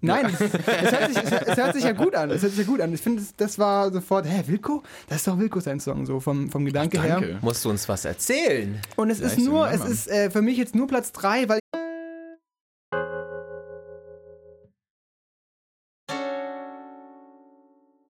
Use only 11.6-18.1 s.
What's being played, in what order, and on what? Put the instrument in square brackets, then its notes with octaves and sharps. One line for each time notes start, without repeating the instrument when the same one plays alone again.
[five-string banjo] E4
[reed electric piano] E2 G#4 C5 C#5 F#6
[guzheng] C#4 D4 F#4 A4 C#5